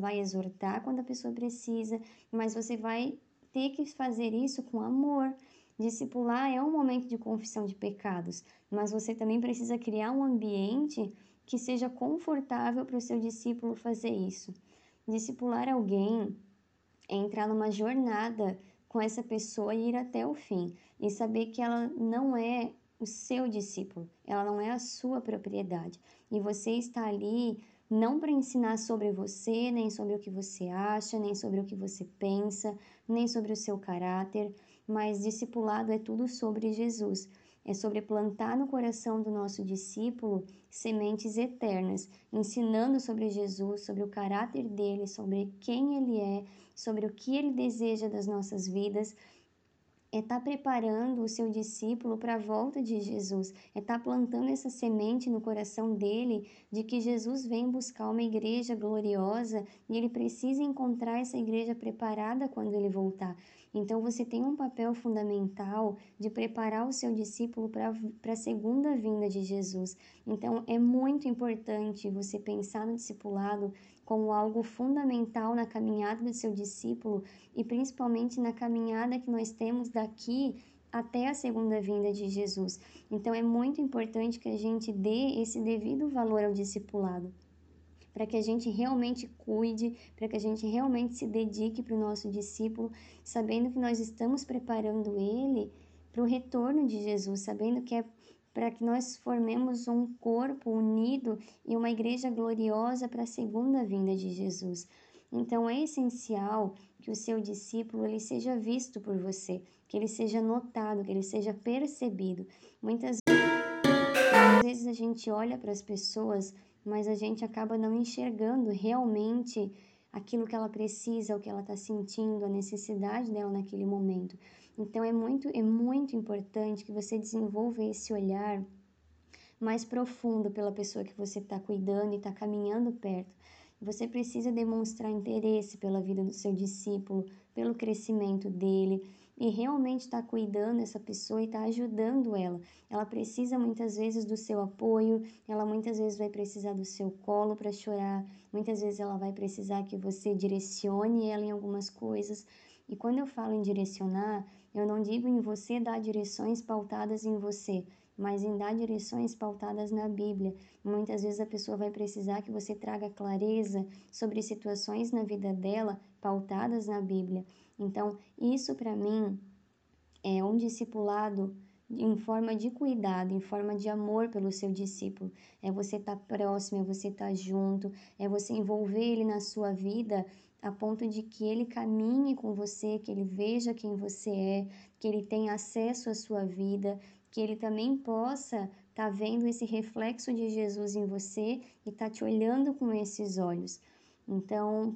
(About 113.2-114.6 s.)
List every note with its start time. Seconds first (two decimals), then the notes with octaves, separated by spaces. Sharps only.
113.27 E4 A#4
113.84 C#4 D5
114.15 C5 F#5
114.33 G#3 A#3 A4 B4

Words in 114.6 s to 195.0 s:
vezes a gente olha para as pessoas, mas a gente acaba não enxergando realmente aquilo que ela precisa, o que ela está sentindo, a necessidade dela naquele momento. Então é muito é muito importante que você desenvolva esse olhar mais profundo pela pessoa que você está cuidando e está caminhando perto. Você precisa demonstrar interesse pela vida do seu discípulo, pelo crescimento dele e realmente estar tá cuidando dessa pessoa e estar tá ajudando ela. Ela precisa muitas vezes do seu apoio, ela muitas vezes vai precisar do seu colo para chorar, muitas vezes ela vai precisar que você direcione ela em algumas coisas. E quando eu falo em direcionar, eu não digo em você dar direções pautadas em você, mas em dar direções pautadas na Bíblia. Muitas vezes a pessoa vai precisar que você traga clareza sobre situações na vida dela pautadas na Bíblia. Então, isso para mim é um discipulado em forma de cuidado, em forma de amor pelo seu discípulo. É você estar tá próximo, é você estar tá junto, é você envolver ele na sua vida a ponto de que ele caminhe com você, que ele veja quem você é, que ele tenha acesso à sua vida, que ele também possa estar tá vendo esse reflexo de Jesus em você e estar tá te olhando com esses olhos. Então,